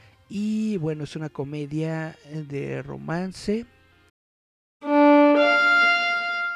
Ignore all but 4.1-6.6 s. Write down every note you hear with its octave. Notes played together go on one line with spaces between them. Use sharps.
D4
F5